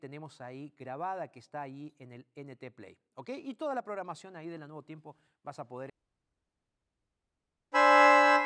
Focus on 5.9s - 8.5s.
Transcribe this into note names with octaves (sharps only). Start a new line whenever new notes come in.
D4 C5 G#5 B5 E6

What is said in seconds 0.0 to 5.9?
tenemos ahí grabada, que está ahí en el NT Play. ¿Ok? Y toda la programación ahí de la Nuevo Tiempo vas a poder